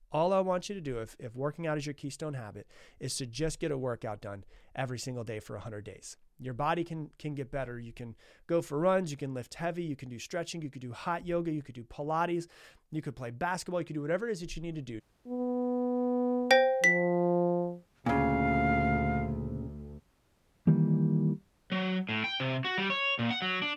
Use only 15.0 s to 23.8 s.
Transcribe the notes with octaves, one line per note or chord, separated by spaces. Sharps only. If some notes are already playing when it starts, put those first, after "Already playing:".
B3
C5 G5 A#6
F3 B6
D2 A#2 C#3 F5
D#3 E3 G3 A#3
F#3
A2
G5
C3
F#4
G3
C#5
A#2
F#5
F#3
D4